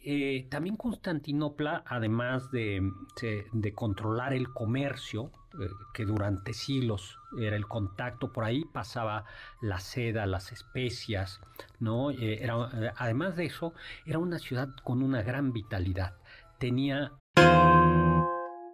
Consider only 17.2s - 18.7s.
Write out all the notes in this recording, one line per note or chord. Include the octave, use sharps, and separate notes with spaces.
E2 D#3 F4 C5 G#5